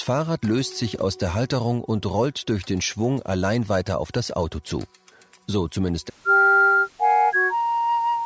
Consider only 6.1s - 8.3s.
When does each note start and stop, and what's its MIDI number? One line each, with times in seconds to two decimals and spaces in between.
6.25 6.82 67
6.25 6.82 89
7.00 7.29 70
7.00 7.29 77
7.00 7.29 78
7.00 7.29 80
7.33 7.47 66
7.33 7.47 92
7.50 8.22 82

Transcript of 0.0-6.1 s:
Fahrrad löst sich aus der Halterung und rollt durch den Schwung allein weiter auf das Auto zu. So zumindest